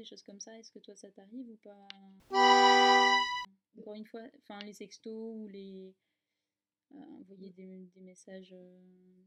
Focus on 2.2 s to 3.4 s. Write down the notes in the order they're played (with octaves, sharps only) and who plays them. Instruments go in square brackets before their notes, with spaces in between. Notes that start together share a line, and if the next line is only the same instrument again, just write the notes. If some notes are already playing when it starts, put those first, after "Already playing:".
[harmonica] B3 G4 G5 [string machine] B5